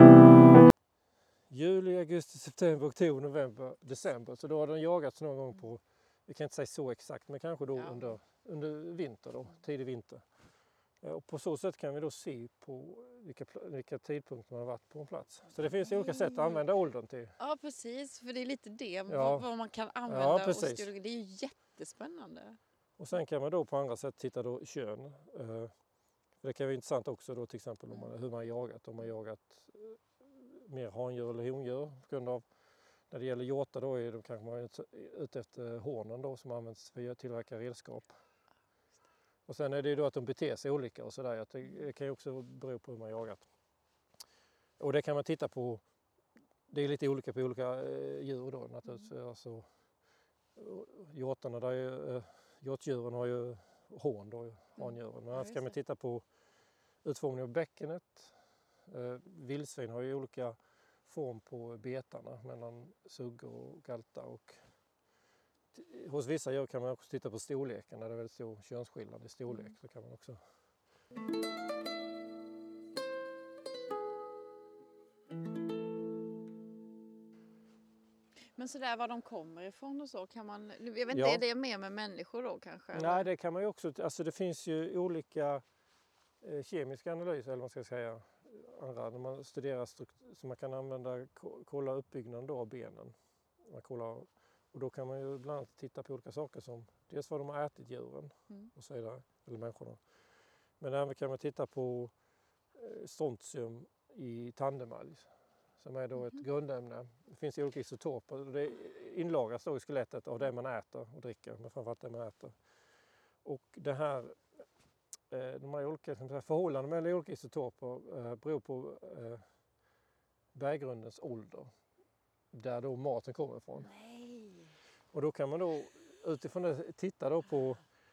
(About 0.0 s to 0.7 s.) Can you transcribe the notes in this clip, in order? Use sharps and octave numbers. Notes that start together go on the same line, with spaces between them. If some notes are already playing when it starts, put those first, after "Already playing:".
Already playing: C3 E3 G3 B3 E4
E3 B3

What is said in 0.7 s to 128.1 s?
juli, augusti, september, oktober, november, december. Så då har den jagats någon gång på vi kan inte säga så exakt, men kanske då Ja. under, under vinter, då, tidig vinter. Eh, Och på så sätt kan vi då se på vilka, vilka tidpunkter man har varit på en plats. Så det finns olika sätt att använda åldern till. Ja, precis. För det är lite det, Ja. vad, vad man kan använda. Ja, precis. styra. Det är ju jättespännande. Och sen kan man då på andra sätt titta då kön. Eh, det kan vara intressant också då till exempel om man, hur man har jagat. Om man har jagat eh, mer handjur eller hondjur. På grund av, när det gäller hjortar då är det kanske man är ute efter hornen då som används för att tillverka redskap. Och sen är det ju då att de beter sig olika och sådär. Det kan ju också bero på hur man jagat. Och det kan man titta på. Det är lite olika på olika eh, djur då naturligtvis. Alltså, hjortarna där är ju, eh, hjortdjuren har ju horn då, handjuren. Men annars kan man titta på utformningen av bäckenet. Eh, vildsvin har ju olika form på betarna mellan suggor och galtar. Och hos vissa djur kan man också titta på storleken. När det är väldigt stor könsskillnad i storlek Mm. så kan man också Men sådär var de kommer ifrån och så kan man... Jag vet inte, Ja. är det mer med människor då kanske? Nej, det kan man ju också. Alltså det finns ju olika eh, kemiska analyser, eller vad man ska säga, andra, när man studerar strukt- så man kan använda, ko- kolla uppbyggnaden då av benen. Man kollar, och då kan man ju bland annat titta på olika saker som dels vad de har ätit djuren Mm. och så vidare, eller människorna. Men även kan man titta på eh, strontium i tandemalj som är då ett Mhm. grundämne. Det finns olika isotoper och det inlagras då i skelettet av det man äter och dricker, men framförallt det man äter. Och det här, de här olika förhållandena mellan olika isotoper eh, beror på eh, berggrundens ålder, där då maten kommer ifrån. Nej. Och då kan man då utifrån det titta då på